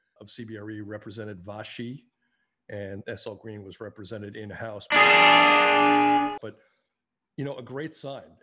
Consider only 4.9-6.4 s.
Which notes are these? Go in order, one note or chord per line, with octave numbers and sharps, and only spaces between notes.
D4 G#4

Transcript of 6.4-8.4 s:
But, you know, a great sign.